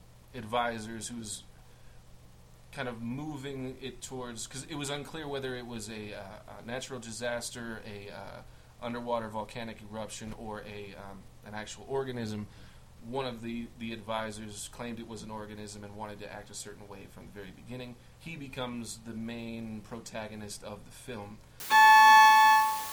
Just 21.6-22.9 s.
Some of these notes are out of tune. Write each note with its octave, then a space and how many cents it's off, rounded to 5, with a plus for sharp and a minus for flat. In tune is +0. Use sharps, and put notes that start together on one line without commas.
A5 -20 C#6 +0